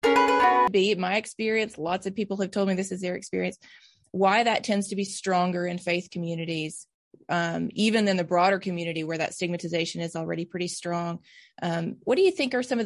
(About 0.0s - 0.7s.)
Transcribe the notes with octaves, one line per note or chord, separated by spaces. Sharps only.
C#4 G#4 A#4
B4
B4
B3 D#4 F#4